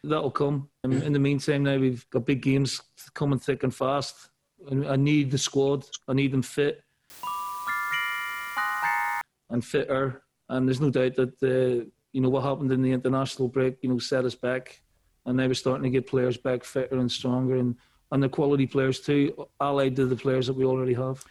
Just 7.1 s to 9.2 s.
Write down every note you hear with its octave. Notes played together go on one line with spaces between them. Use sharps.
B5 D6
D6 F6 A6 C7
F6 A#6 C7 D7 F#7
G#5 C6 D#6 F#6 A#6
G#5 A#5 G6 A6 C7 C#7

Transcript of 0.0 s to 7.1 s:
That'll come. And in the meantime, now we've got big games coming thick and fast. And I need the squad. I need them fit